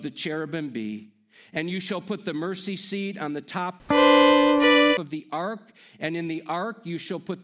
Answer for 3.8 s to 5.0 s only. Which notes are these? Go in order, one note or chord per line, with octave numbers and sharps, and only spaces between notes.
D4 B4 C5
B4 D5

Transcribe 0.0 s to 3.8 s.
the cherubim be. And you shall put the mercy seat on the top